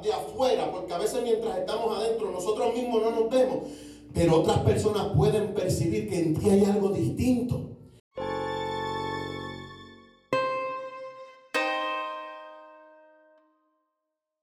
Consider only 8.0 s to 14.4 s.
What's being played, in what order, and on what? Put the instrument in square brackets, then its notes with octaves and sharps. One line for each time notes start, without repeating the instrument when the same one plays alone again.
[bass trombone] F#1 [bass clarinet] A4 [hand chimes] C5 G#5 [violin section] C#6 A6
[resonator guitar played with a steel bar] C5
[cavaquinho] D#4 C5 G5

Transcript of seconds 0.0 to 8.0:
De afuera, porque a veces mientras estamos adentro nosotros mismos no nos vemos, pero otras personas pueden percibir que en ti hay algo distinto